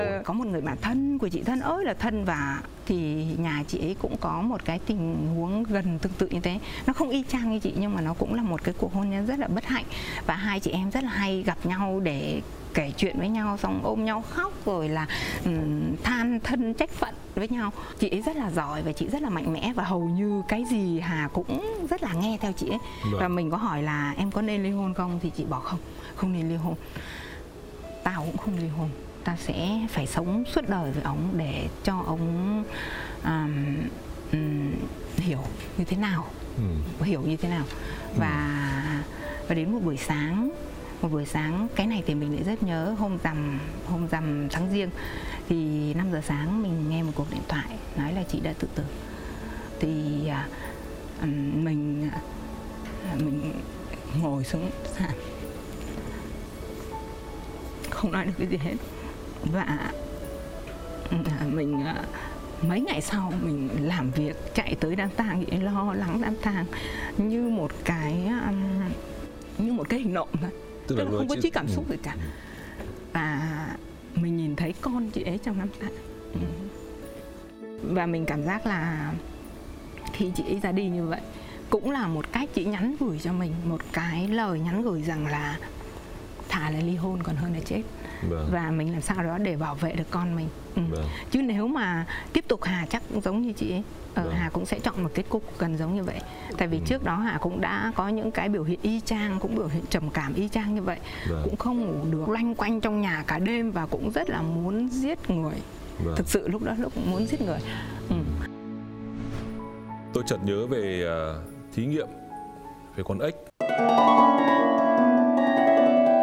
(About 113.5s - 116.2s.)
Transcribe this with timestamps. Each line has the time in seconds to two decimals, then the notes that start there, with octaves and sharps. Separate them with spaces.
113.60 E5
113.69 F#5
113.78 A#3 G5
113.89 A#5
113.98 D4 B5
114.07 C#6
114.17 C#4 B5
114.38 E4 A#5
114.48 B5
114.58 A#3
114.78 E4
114.97 B3
115.17 D4
115.37 C#4 A#5
115.47 G5
115.56 E4 F#5
115.67 E5
115.77 B3 D5
115.86 E5
115.97 E4
116.06 G5